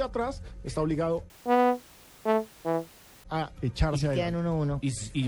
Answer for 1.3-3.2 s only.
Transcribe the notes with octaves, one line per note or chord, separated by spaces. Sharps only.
B3
A3
E3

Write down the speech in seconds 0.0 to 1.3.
atrás, está obligado